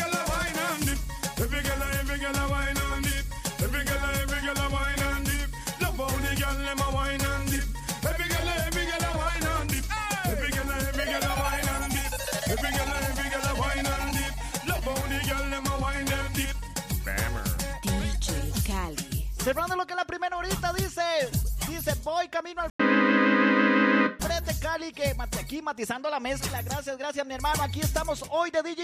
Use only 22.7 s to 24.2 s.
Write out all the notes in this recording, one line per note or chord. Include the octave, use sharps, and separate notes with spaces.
G#3 C4 C#4 D#4 B4 C5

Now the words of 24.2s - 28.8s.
frente, Cali, que aquí matizando la mezcla. Gracias, gracias, mi hermano. Aquí estamos hoy de DJ